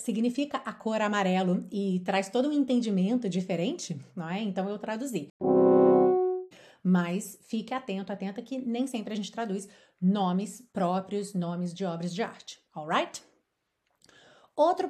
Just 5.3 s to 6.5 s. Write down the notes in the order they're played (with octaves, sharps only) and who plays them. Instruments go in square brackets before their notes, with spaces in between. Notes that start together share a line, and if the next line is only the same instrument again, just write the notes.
[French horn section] E2 C3 G3 C4 F#4